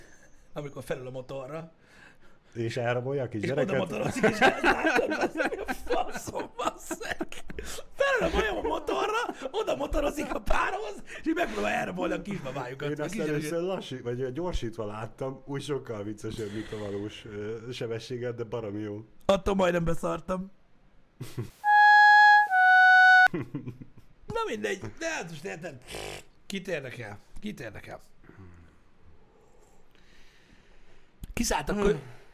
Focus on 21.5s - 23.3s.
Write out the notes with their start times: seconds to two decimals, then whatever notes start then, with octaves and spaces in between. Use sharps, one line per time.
21.66 G#5
22.51 F#5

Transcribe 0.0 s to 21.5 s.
amikor felül a motorra, És elrabolja a és oda kisgyereket? motorozik, és faszom, basszeg. Felül a majom a motorra, oda motorozik a párhoz, és így megpróbál elrabolni a kisbabájukat. Én kisgyereket. először lassít, vagy gyorsítva láttam, úgy sokkal viccesebb, mint a valós sebességet, de baromi jó. Attól majdnem beszartam.